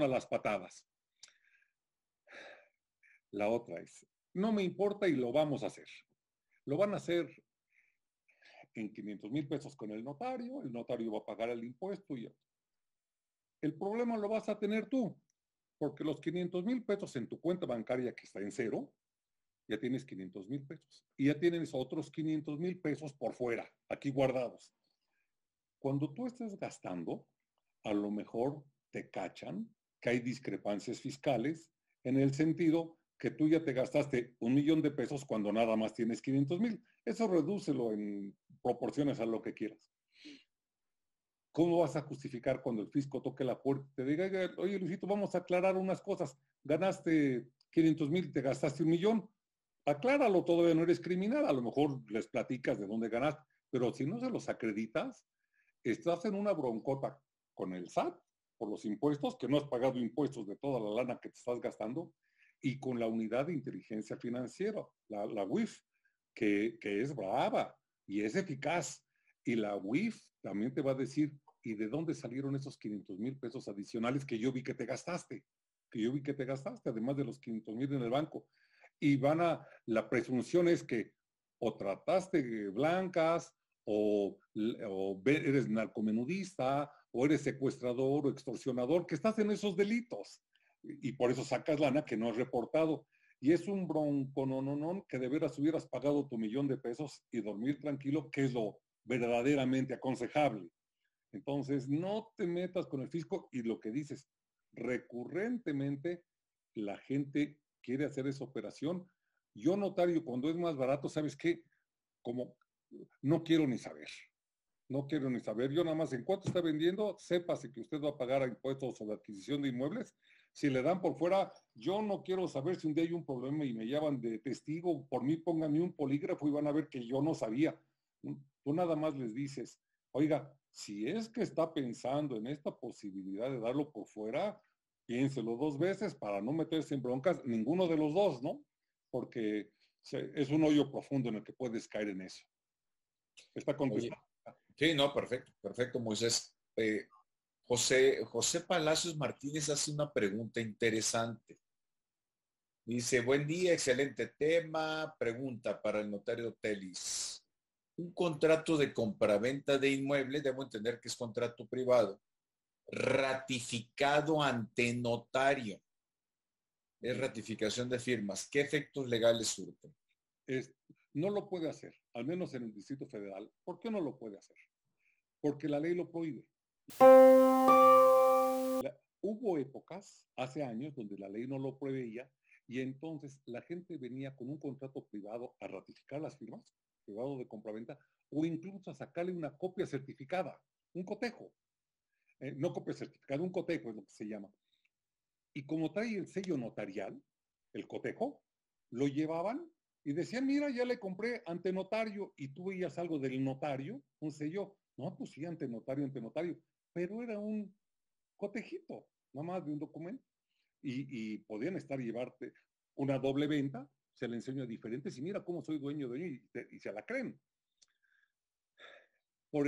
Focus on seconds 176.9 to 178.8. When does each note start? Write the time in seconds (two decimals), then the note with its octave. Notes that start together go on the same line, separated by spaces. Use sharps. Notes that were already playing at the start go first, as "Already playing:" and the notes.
177.00 C4
177.68 D6